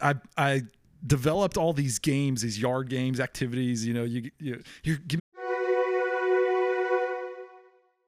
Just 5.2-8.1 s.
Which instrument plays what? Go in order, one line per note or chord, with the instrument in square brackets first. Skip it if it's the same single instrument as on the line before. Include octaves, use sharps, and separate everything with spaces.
[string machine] F#4 B4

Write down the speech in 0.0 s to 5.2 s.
I I developed all these games, these yard games, activities. You know, you you, you give